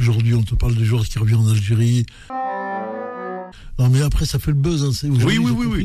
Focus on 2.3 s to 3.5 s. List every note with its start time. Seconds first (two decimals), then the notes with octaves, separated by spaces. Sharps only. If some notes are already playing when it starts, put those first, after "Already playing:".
Already playing: C4
2.44 G3
2.67 A2
2.90 B3
3.14 F#3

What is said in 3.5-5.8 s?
Non, mais après, ça fait le buzz. Hein. Oui, oui, oui, compris, oui.